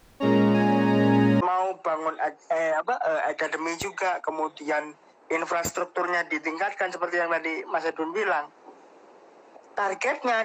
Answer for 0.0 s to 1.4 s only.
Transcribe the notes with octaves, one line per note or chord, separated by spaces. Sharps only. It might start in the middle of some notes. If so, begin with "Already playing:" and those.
A#2 G#3 C#4 A#5
G#5
A#5